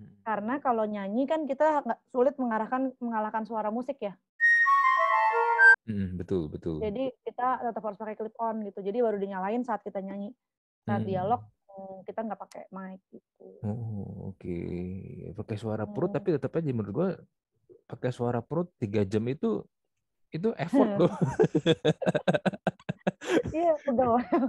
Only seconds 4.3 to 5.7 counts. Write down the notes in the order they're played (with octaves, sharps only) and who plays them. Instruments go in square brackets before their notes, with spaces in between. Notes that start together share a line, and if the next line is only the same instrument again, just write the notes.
[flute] A#6
C#6
C6
E5
A5
A#4
G6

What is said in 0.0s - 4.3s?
Karena kalau nyanyi kan kita nggak sulit mengarahkan mengalahkan suara musik ya.